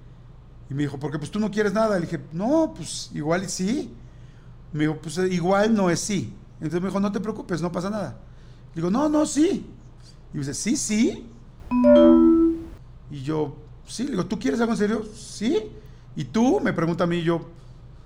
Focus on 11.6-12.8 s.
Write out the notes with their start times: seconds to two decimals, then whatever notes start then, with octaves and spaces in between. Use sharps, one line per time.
11.71 B3
11.84 D5
11.96 E4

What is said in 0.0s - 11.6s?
Y me dijo, porque pues tú no quieres nada. Le dije, no, pues igual sí. Me dijo, pues igual no es sí. Entonces me dijo, no te preocupes, no pasa nada. Le digo, no, no, sí. Y me dice, sí, sí.